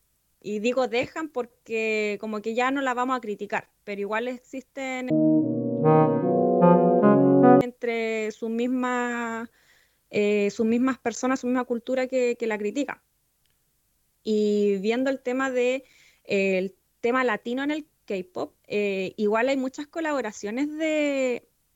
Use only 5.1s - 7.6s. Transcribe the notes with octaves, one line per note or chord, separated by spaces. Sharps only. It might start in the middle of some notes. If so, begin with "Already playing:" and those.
Already playing: D#3 A#3 D#4
B2 A#3 C#4
D#3
F#3 B3 F4 G#4
F3
C#3 F#3 G#3 C#4
B3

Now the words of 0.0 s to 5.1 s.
Y digo dejan porque como que ya no las vamos a criticar, pero igual existen